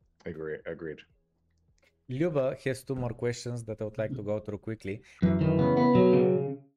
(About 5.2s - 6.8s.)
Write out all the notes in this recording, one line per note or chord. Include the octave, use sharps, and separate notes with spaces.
F#2 E3
D#3 E3
C#3 B3
B3
B2 F#3
C#3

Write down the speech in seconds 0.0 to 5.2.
I agree. Agreed. Luba has two more questions that I would like to go through quickly.